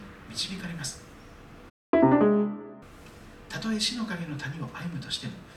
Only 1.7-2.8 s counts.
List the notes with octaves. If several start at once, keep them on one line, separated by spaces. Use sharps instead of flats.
E4
C3
D4
G#3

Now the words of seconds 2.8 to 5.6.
たとえ死の影の谷を歩むとしても